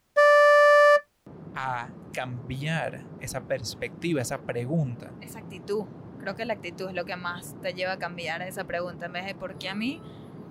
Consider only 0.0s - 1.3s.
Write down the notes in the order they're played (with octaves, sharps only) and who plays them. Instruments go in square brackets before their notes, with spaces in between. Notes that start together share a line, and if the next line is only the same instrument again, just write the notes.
[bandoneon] D5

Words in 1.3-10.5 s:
a cambiar esa perspectiva, esa pregunta. Esa actitud. Creo que la actitud es lo que más te lleva a cambiar esa pregunta. En vez de por qué a mí,